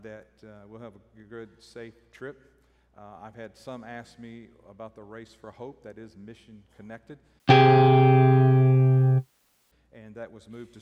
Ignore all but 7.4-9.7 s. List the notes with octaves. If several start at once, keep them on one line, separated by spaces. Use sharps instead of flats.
C3 G4 G#4